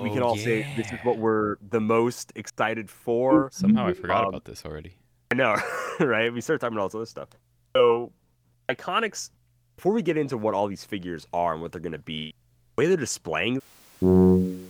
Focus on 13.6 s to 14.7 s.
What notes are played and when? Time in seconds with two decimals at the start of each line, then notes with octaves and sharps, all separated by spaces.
14.02 F#2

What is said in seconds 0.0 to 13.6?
we Oh, can all say this is what we're the most excited for. Somehow I forgot Um, about this already. I know, right? We start talking about all this other stuff. So, Iconics, before we get into what all these figures are and what they're going to be, the way they're displaying